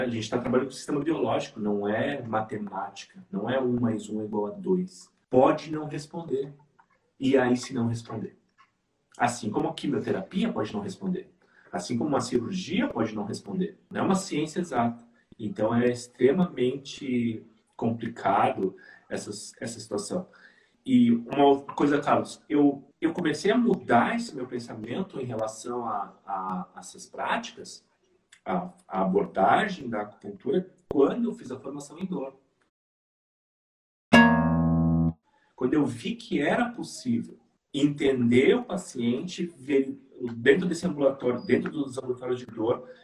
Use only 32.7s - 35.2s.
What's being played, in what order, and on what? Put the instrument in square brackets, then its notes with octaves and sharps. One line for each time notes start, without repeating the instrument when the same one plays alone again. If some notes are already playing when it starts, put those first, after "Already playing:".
[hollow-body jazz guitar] E2 A#3 C#5 A#5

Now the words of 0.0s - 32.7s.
A gente está trabalhando com o sistema biológico, não é matemática, não é um mais um igual a dois. Pode não responder. E aí, se não responder? Assim como a quimioterapia pode não responder. Assim como uma cirurgia pode não responder. Não é uma ciência exata. Então, é extremamente complicado essa, essa situação. E uma coisa, Carlos, eu, eu comecei a mudar esse meu pensamento em relação a, a, a essas práticas, a, a, abordagem da acupuntura, quando eu fiz a formação em dor.